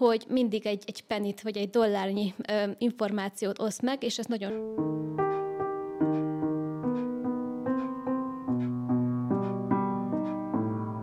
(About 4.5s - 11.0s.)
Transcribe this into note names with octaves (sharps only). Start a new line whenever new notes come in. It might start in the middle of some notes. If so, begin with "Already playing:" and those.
Already playing: A3
D#3
G4
G4
D#3
D#3
B3
B3
C4
C4
B2
B2
G3
G3
D#4
A2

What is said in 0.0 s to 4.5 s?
hogy mindig egy, egy penit vagy egy dollárnyi ö, információt oszt meg, és ez nagyon